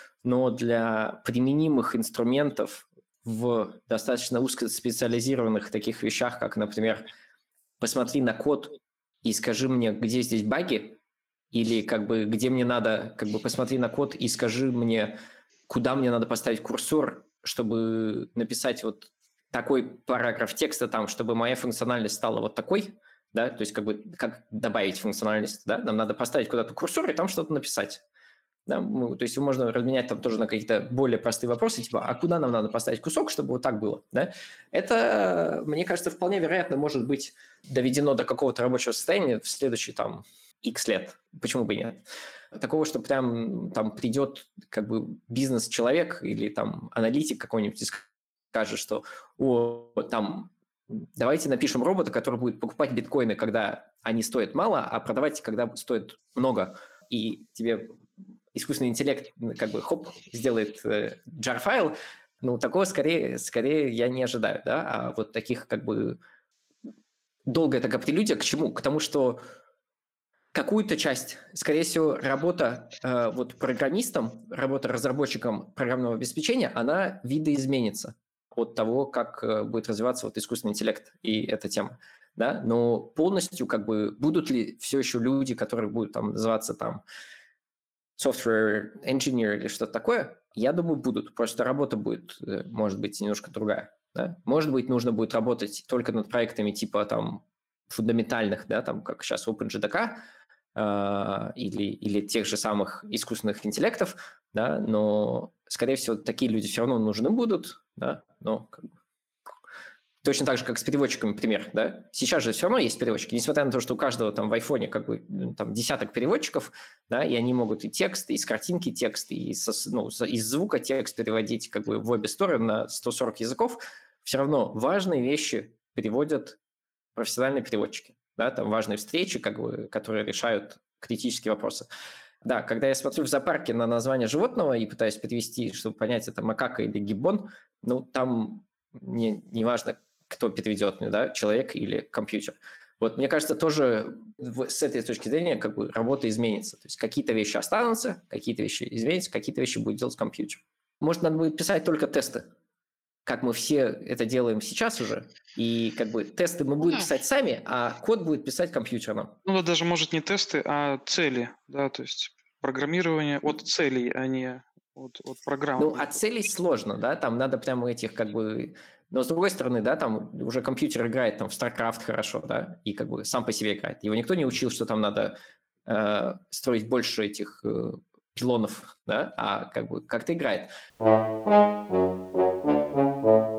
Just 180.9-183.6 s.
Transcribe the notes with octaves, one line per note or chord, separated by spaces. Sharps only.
A2
G#2 G#3
F#2 F#3
F#2 F#3
D2 D3
C#3
A2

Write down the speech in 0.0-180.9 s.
но для применимых инструментов в достаточно узкоспециализированных таких вещах, как, например, посмотри на код и скажи мне, где здесь баги, или как бы где мне надо, как бы посмотри на код и скажи мне, куда мне надо поставить курсор, чтобы написать вот такой параграф текста там, чтобы моя функциональность стала вот такой, да, то есть как бы как добавить функциональность, да, нам надо поставить куда-то курсор и там что-то написать. Да, мы, то есть можно разменять там тоже на какие-то более простые вопросы, типа, а куда нам надо поставить кусок, чтобы вот так было, да? Это, мне кажется, вполне вероятно может быть доведено до какого-то рабочего состояния в следующий там X лет. Почему бы нет? Такого, что прям там придет как бы бизнес-человек или там аналитик какой-нибудь и скажет, что о, там давайте напишем робота, который будет покупать биткоины, когда они стоят мало, а продавать, когда стоят много. И тебе искусственный интеллект как бы хоп, сделает э, jar-файл, ну, такого скорее, скорее я не ожидаю, да, а вот таких как бы долгая такая прелюдия к чему? К тому, что какую-то часть, скорее всего, работа э, вот программистом, работа разработчиком программного обеспечения, она видоизменится от того, как э, будет развиваться вот искусственный интеллект и эта тема. Да? Но полностью как бы будут ли все еще люди, которые будут там называться там software engineer или что-то такое, я думаю, будут. Просто работа будет, э, может быть, немножко другая. Да? Может быть, нужно будет работать только над проектами типа там фундаментальных, да, там, как сейчас OpenJDK, или, или тех же самых искусственных интеллектов, да, но, скорее всего, такие люди все равно нужны будут, да, но как бы, Точно так же, как с переводчиками, пример, да? Сейчас же все равно есть переводчики, несмотря на то, что у каждого там в айфоне как бы там десяток переводчиков, да, и они могут и текст, и с картинки текст, и со, ну, из звука текст переводить как бы в обе стороны на 140 языков, все равно важные вещи переводят профессиональные переводчики да, там важные встречи, как бы, которые решают критические вопросы. Да, когда я смотрю в зоопарке на название животного и пытаюсь перевести, чтобы понять, это макака или гиббон, ну, там не, не важно, кто переведет, да, человек или компьютер. Вот мне кажется, тоже с этой точки зрения как бы работа изменится. То есть какие-то вещи останутся, какие-то вещи изменятся, какие-то вещи будет делать компьютер. Может, надо будет писать только тесты как мы все это делаем сейчас уже, и как бы тесты мы будем писать сами, а код будет писать компьютером. Ну, да, даже, может, не тесты, а цели, да, то есть программирование от целей, а не от, от программы. Ну, от целей сложно, да, там надо прямо этих как бы... Но с другой стороны, да, там уже компьютер играет там в StarCraft хорошо, да, и как бы сам по себе играет. Его никто не учил, что там надо э, строить больше этих э, пилонов, да, а как бы как-то играет.